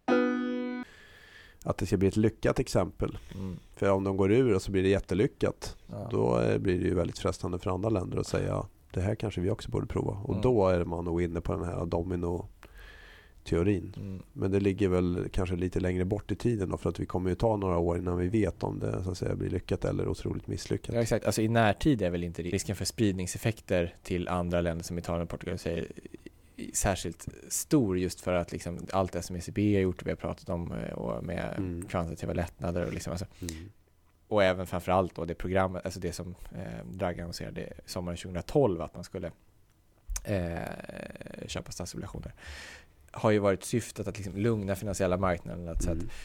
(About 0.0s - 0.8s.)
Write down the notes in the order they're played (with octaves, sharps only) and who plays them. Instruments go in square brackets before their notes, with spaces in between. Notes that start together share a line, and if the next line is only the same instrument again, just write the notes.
[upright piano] B3 [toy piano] D4 F4 B4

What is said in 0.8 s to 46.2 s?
att det ska bli ett lyckat exempel. Mm. För om de går ur och så blir det jättelyckat. Ja. Då eh, blir det ju väldigt frestande för andra länder att säga det här kanske vi också borde prova. Och Mm. då är man nog inne på den här domino-teorin. Mm. Men det ligger väl kanske lite längre bort i tiden då, för att vi kommer ju ta några år innan vi vet om det så att säga, blir lyckat eller otroligt misslyckat. Ja, exakt. Alltså i närtid är väl inte risken för spridningseffekter till andra länder som Italien och Portugal säger särskilt stor just för att liksom allt det som ECB har gjort och vi har pratat om eh, och med Mm. kvantitativa lättnader och, liksom, alltså, Mm. Och även framförallt då det programmet, alltså det som eh, Draghi annonserade sommaren 2012 att man skulle eh, köpa statsobligationer har ju varit syftet att liksom lugna finansiella marknaden. Att, så att, Mm.